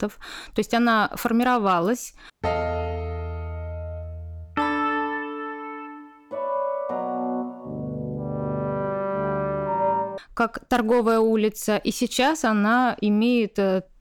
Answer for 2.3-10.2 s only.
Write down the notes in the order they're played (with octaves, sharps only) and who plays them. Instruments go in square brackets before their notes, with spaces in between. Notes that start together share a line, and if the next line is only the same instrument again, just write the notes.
[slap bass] E2 [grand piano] A4 D#5 F5
[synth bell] D4 A5 B5 [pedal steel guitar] A4
[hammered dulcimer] B4 C#5 D5 E5
B2 F#3 A#5
[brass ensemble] D2 G2 B2
[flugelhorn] G3
[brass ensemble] D2
A1 D5 A#5